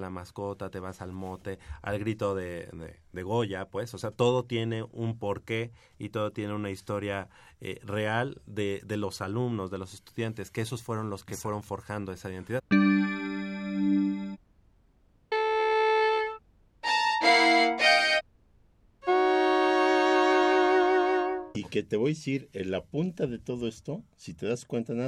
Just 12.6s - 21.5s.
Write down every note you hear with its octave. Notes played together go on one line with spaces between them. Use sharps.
G3 D4
A4
A5 A#5
A#3 E4 F5 F#5 C7
D#5 F5 G5 G6 C#7
D#4 F#4 C#5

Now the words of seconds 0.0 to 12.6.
la mascota, te vas al mote, al grito de, de, Goya, pues, o sea, todo tiene un porqué y todo tiene una historia eh, real de, de los alumnos, de los estudiantes, que esos fueron los que fueron forjando esa identidad.